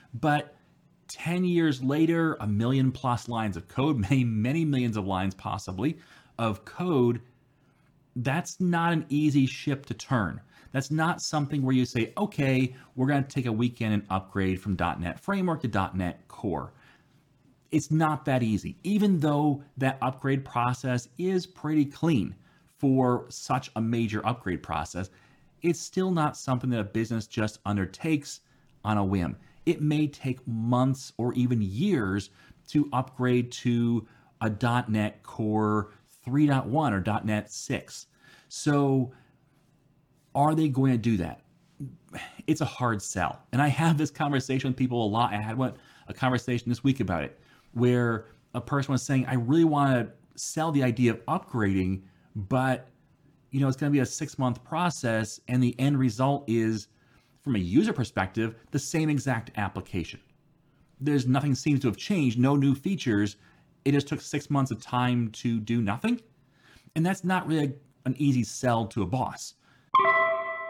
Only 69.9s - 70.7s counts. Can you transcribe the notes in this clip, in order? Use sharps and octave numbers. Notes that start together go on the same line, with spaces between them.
C6
G4
E5